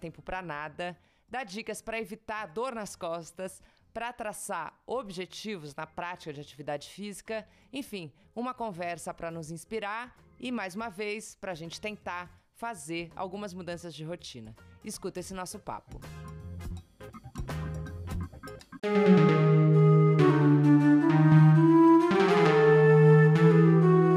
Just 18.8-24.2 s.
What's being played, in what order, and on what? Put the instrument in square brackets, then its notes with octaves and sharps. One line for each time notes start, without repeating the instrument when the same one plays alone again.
[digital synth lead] G#3 [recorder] G#4
[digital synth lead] G3
F#3
D#3
D#3
[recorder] G#4
[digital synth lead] D3 [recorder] F#4
[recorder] D#4
D4
D4
D4
E4
[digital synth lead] D#3 [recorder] D#4
[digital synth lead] D#3
[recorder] E4
F4
[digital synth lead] G3
[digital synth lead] F#3 [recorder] G4
[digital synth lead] F3 [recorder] G#4
[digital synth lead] E3
[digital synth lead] D#3 [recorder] A4
[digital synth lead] E3 [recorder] A4
[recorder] G#4
G4
F#4